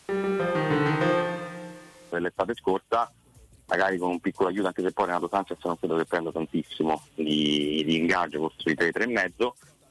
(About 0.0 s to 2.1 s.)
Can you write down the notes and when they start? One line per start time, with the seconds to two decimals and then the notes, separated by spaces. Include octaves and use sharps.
0.09 G3
0.24 G3
0.40 F3
0.55 D#3
0.70 D3
0.86 D#3
1.01 F3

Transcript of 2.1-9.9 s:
dell'estate scorsa, magari con un piccolo aiuto, anche se poi Renato Sanchez non credo che prenda tantissimo di, di ingaggio, forse sui 3, 3,5,